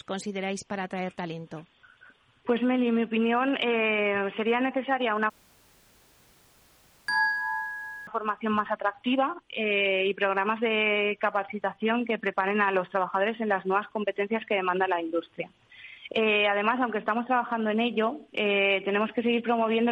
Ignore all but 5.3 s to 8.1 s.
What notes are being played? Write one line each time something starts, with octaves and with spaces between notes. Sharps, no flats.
A5 B5 G#6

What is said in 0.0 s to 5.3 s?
consideráis para atraer talento? Pues Meli, en mi opinión, eh, sería necesaria una